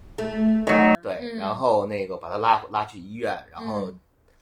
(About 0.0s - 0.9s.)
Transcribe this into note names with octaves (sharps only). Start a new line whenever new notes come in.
A3
D#3 F#3 C#5